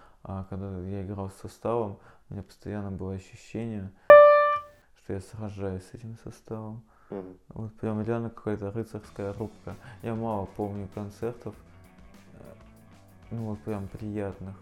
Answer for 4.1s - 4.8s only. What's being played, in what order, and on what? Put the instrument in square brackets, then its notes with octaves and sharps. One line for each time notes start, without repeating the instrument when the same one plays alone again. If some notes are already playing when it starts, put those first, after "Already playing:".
Already playing: [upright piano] D5